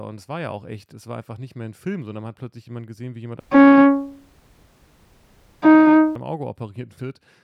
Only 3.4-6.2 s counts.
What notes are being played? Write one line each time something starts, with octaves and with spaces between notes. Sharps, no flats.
C#4
D#4